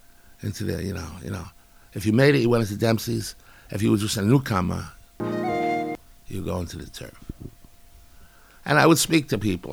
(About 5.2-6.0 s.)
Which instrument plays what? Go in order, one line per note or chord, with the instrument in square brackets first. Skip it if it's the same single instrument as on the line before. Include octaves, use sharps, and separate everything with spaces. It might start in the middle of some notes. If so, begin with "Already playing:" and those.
Already playing: [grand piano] A#2 F3 G#3 D#4
[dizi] D#5
F#5
[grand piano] D#3 A#3 F4 [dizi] F5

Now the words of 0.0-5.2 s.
into there. You know, you know, if you made it, you went into Dempsey's. If you were just a newcomer,